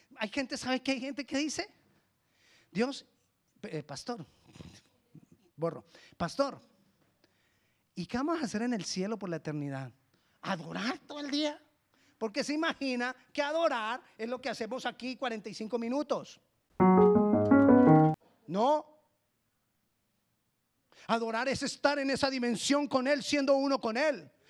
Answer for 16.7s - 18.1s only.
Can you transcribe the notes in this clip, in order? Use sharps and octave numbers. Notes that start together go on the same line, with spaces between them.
F#3
G#4
G#3
G#2
C#4
B3
D#3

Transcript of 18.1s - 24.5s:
No. Adorar es estar en esa dimensión con Él, siendo uno con Él.